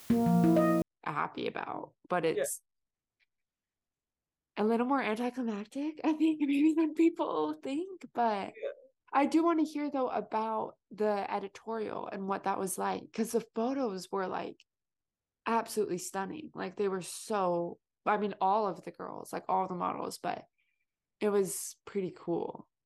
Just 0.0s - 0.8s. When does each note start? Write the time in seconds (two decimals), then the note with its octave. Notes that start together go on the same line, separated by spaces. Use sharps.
0.10 A#3
0.26 F3
0.44 E4
0.56 D#5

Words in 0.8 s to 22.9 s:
happy about but it's a little more anticlimactic I think maybe than people think but Yeah. I do want to hear though about the editorial and what that was like because the photos were like absolutely stunning like they were so I mean all of the girls like all the models but it was pretty cool